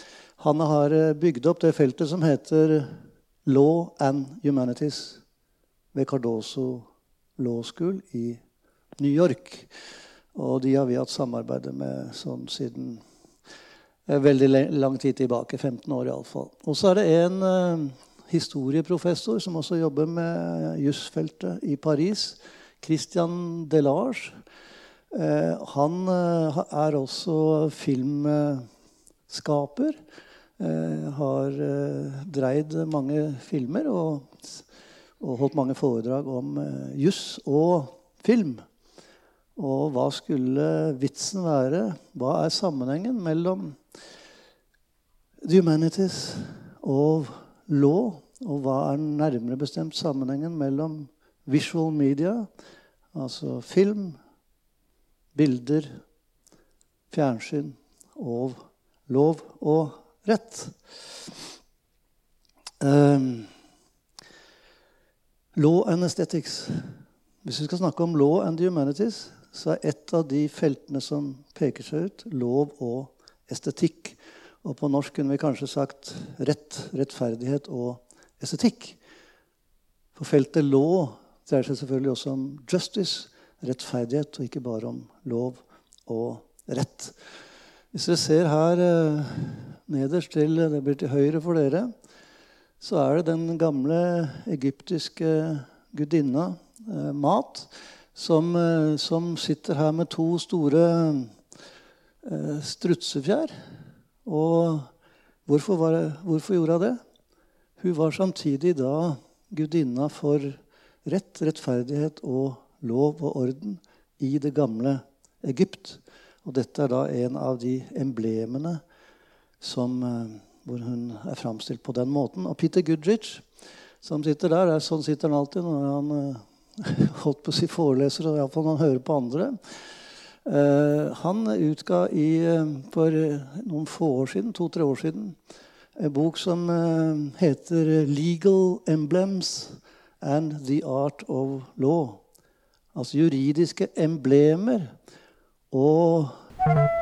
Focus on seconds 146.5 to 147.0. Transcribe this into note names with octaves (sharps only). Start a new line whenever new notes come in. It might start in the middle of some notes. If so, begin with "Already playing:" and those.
F#5
D#3 F5
D3 E5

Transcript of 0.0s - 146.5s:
Han har eh, bygd opp det feltet som heter Law and Humanities ved Cardoso Law School i New York. Og de har vi hatt samarbeid med sånn siden eh, veldig lang tid tilbake. 15 år iallfall. Og så er det en uh, historieprofessor som også jobber med jusfeltet i Paris. Christian Delage. Eh, han eh, er også filmskaper. Eh, har dreid mange filmer og holdt mange foredrag om juss og film. Og hva skulle vitsen være? Hva er sammenhengen mellom the humanities og law? Og hva er nærmere bestemt sammenhengen mellom visual media, altså film, bilder, fjernsyn og lov og rett? Um, law and aesthetics. Hvis vi skal snakke om law and the humanities, så er et av de feltene som peker seg ut, lov og estetikk. Og på norsk kunne vi kanskje sagt rett, rettferdighet og estetikk. For feltet law dreier seg selvfølgelig også om justice, rettferdighet, og ikke bare om lov og rett. Hvis dere ser her eh, nederst til Det blir til høyre for dere. Så er det den gamle egyptiske gudinna eh, Mat som, eh, som, sitter her med to store eh, strutsefjær. Og hvorfor, det, hvorfor, gjorde hun det? Hun var samtidig da gudinna for rett, rettferdighet og lov og orden i det gamle Egypt. Og dette er da en av de emblemene som, eh, hvor hun er framstilt på den måten. Og Peter Goodrich, som sitter der, er sånn sitter han alltid når han holdt på å si foreleser, og iallfall når han hører på andre. Uh, han utga i, uh, for noen få år siden, to-tre år siden en bok som uh, heter 'Legal Emblems and the Art of Law'. Altså juridiske emblemer og